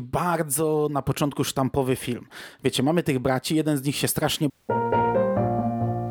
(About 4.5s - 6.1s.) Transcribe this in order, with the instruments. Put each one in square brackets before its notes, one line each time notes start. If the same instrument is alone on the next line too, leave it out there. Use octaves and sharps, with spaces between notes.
[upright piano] A#2 A#4
A#1 A#4
G3 C5
A#1 D5
A#2
A#1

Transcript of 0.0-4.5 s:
bardzo na początku sztampowy film. Wiecie, mamy tych braci, jeden z nich się strasznie